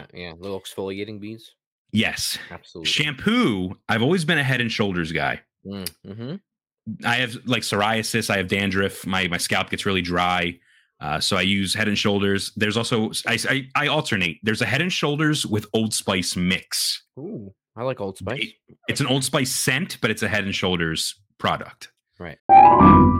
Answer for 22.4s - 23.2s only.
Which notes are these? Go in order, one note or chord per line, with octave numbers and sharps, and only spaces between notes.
G5
G#5
B5
C6
G1 F2 D#3 G#3 B3 B5 D6